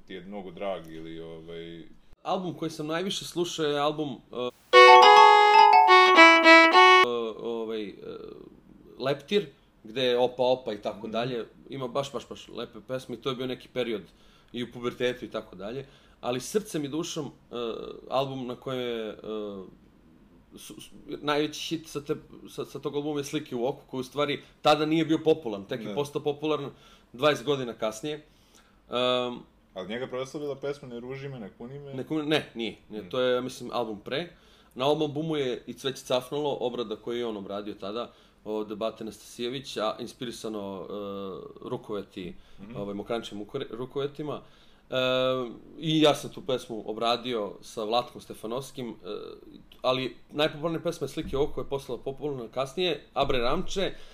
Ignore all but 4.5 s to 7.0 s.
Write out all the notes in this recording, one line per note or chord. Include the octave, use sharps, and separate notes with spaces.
F#4 B4
F#5 A5
C#6
G#4 G#5 B5
A5 C#6
A5
G#5 B5
F#5 A5
F#4
C#6
E4 G#5 B5
E4
F#4 F#5 A5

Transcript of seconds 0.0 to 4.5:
ti je mnogo drag ili ovaj... Album koji sam najviše slušao je album uh,